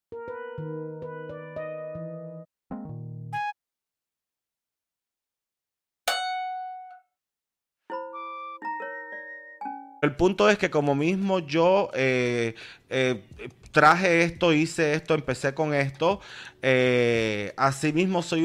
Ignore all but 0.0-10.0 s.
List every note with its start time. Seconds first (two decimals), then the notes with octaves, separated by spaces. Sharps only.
0.12 A#4
0.28 B4
0.58 D#3
1.02 B4
1.29 D5
1.56 D#5
1.95 E3
2.71 G#3 A#3 C4
2.85 A#2 D#3
3.33 G#5
6.08 F#5
7.90 E4 C5 B5
8.13 D6
8.62 D#4 A#5 A#6
8.80 A#4 C#5
9.12 D5
9.61 C#4 G#5